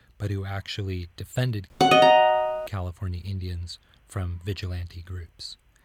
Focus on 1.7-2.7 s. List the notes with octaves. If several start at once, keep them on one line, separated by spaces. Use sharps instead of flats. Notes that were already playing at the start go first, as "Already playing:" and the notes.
F#5
D#5
A#5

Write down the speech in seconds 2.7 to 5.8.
California Indians from vigilante groups.